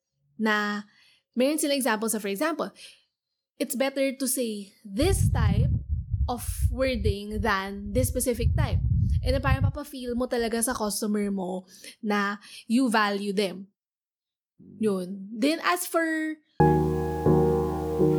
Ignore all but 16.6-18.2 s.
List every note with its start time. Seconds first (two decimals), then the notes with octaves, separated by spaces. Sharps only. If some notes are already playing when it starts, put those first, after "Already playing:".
Already playing: D#2 D#3 F#3 G#5
17.26 D#2 D#3 F#3
17.99 D#3 F#3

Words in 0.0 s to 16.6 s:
Na meron silang examples of, for example, it's better to say this type of wording than this specific type. And na parang papafeel mo talaga sa customer mo na you value them. Yun. Then as for